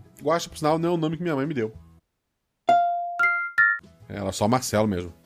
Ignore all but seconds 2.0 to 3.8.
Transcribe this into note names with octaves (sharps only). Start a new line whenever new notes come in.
F5
F6 C7
F6 A6 A#6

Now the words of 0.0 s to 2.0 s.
Guacha, por sinal, não é o nome que minha mãe me deu.